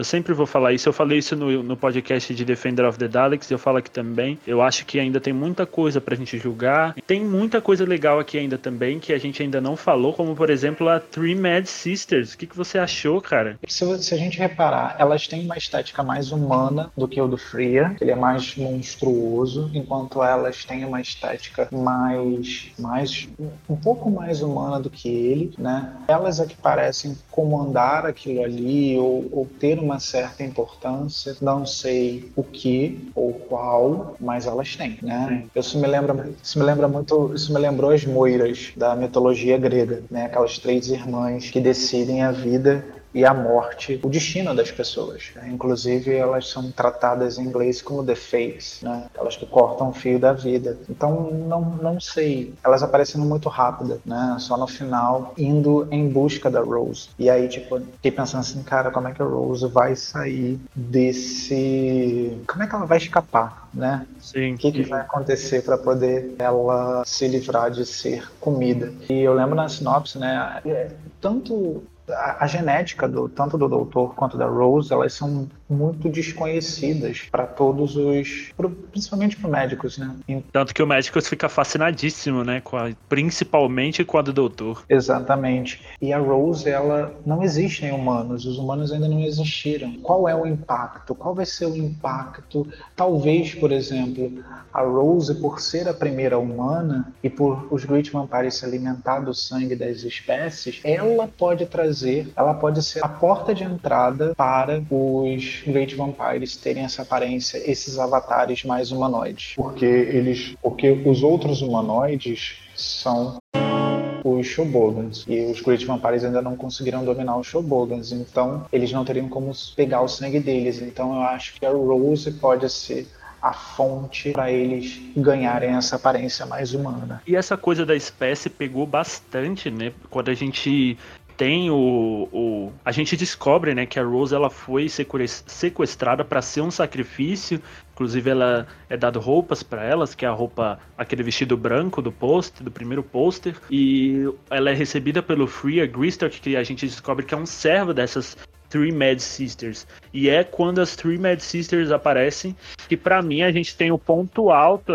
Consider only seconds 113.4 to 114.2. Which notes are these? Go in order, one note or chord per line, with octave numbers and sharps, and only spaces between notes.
A2 C#3 C#4 D4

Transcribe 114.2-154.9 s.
os Shobogans. E os Great Vampires ainda não conseguiram dominar os Shobogans. Então, eles não teriam como pegar o sangue deles. Então, eu acho que a Rose pode ser a fonte para eles ganharem essa aparência mais humana. E essa coisa da espécie pegou bastante, né? Quando a gente tem o, o, a gente descobre né que a Rose ela foi sequestrada para ser um sacrifício inclusive ela é dado roupas para elas que é a roupa aquele vestido branco do pôster do primeiro pôster e ela é recebida pelo Freya Gristock que a gente descobre que é um servo dessas Three Mad Sisters. E é quando as Three Mad Sisters aparecem que para mim a gente tem o ponto alto